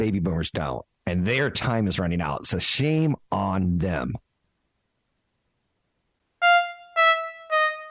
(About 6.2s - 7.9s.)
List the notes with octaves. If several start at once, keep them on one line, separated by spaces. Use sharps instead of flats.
F5
E5
D#5